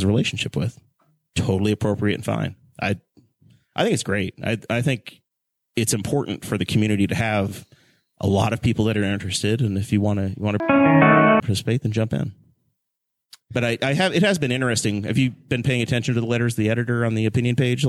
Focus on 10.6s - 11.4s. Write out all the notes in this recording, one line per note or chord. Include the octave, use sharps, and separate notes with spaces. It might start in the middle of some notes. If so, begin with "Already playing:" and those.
Already playing: E4
C#4
D#3
A3 D#4 F#4
A3